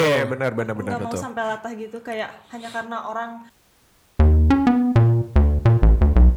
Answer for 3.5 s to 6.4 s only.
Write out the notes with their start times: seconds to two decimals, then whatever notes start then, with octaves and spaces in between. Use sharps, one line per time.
4.19 D#2
4.50 C#4
4.67 B3
4.96 A#2
5.36 D2
5.65 A#2
5.82 A1
6.01 D2
6.16 B1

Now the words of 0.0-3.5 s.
Oke, benar benar Aku benar nggak mau sampai latah gitu kayak hanya karena orang